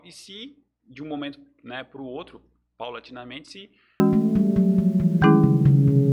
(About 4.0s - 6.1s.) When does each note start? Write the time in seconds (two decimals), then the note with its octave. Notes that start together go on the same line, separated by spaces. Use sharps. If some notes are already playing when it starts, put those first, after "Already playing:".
Already playing: E3 G#3 C#4 F#4
4.13 A3
4.35 G3
4.56 F#3
4.78 F3
5.00 E3
5.22 D#3 G#3 C#4 E4 G#4
5.44 C#3
5.65 C#3
5.88 C3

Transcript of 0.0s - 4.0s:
E se de um momento, né, para o outro, paulatinamente se